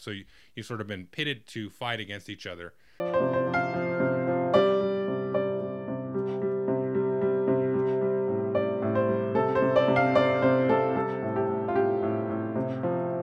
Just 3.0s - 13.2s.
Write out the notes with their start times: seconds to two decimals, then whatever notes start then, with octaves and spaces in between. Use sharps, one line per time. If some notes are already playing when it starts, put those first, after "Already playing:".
Already playing: F3 D5
3.14 C5
3.20 C3
3.33 C5
3.47 F3
3.54 F5
3.74 F3
4.00 C3
4.27 F3
4.54 G3 D5
4.81 G3
5.08 C3
5.34 G3 D5
5.61 G3
5.88 C3
6.14 G3
6.42 G3
6.68 C3
6.95 G3
7.21 G3
7.48 C3
7.74 G3
8.01 G3
8.28 A2
8.55 A2 D5
8.82 A2
8.95 C5
9.08 G3
9.35 C3 A4
9.55 C5
9.62 C3
9.76 D5
9.88 C3
9.96 F5
10.15 C3 D5
10.42 C3 C5
10.69 C3 A4
10.96 G3 A4
11.22 A2
11.36 G4
11.49 A2
11.68 F4
11.76 A2 G4
12.03 A2
12.30 A2
12.56 C3
12.83 F3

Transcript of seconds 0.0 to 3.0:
So you you've sort of been pitted to fight against each other,